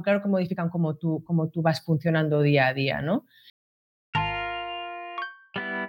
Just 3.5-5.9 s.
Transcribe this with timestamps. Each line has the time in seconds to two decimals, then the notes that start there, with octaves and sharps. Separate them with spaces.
4.15 G#1 F4 A#4 A5 C6
5.18 C#6 G6
5.56 G3 B3 E4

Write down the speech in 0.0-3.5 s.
claro que modifican cómo tú, cómo tú vas funcionando día a día, ¿no?